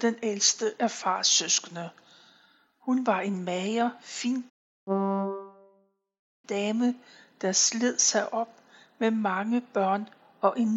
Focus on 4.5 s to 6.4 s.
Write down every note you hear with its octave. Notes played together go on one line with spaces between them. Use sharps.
G3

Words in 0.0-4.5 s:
den ældste af fars søskende. Hun var en mager, fin